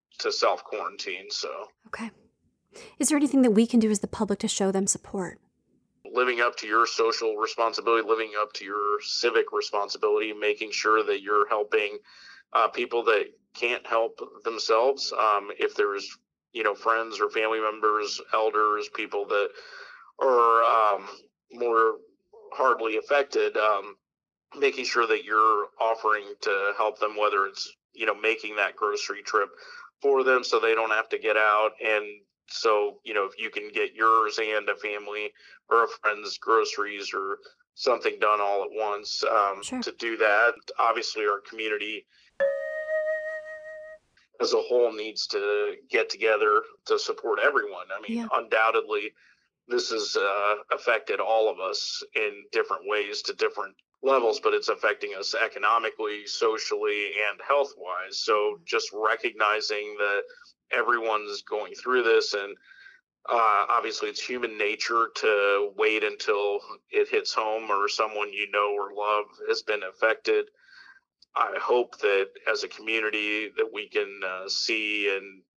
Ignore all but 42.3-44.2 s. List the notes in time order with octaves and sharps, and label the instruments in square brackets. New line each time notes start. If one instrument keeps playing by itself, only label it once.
[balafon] C#5 [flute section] D#5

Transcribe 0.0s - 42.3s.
to self quarantine. So okay, is there anything that we can do as the public to show them support? Living up to your social responsibility, living up to your civic responsibility, making sure that you're helping uh, people that can't help themselves. Um, if there's you know friends or family members, elders, people that are um, more hardly affected, um, making sure that you're offering to help them, whether it's, you know, making that grocery trip for them so they don't have to get out. And so, you know, if you can get yours and a family or a friend's groceries or something done all at once um, sure. to do that, obviously our community